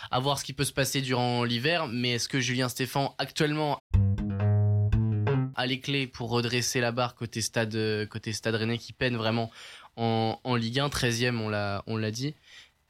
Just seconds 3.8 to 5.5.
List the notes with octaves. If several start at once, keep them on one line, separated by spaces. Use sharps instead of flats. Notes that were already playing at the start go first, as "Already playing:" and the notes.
G2
G#2
G2
G#2
A2
G#2
C#3
C3